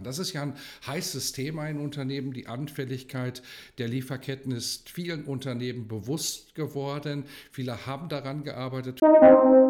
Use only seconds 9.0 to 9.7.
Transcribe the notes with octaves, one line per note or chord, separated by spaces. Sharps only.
D#4
D#4
C4